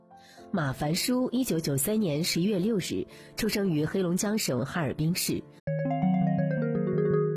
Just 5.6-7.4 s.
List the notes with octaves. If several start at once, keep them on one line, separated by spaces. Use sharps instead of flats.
D#3 C#5
C#5
C4
F5
F#3 F#5
F5
D#3
D#5
D#3 C#5
C5
A#3 A#4
F#3 G#4
F#4
D#3 G#4
F#4
D#3 G#4